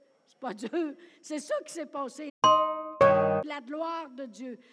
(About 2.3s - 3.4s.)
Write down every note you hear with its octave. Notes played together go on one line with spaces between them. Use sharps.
D#4 C6
G2 D#3 C#5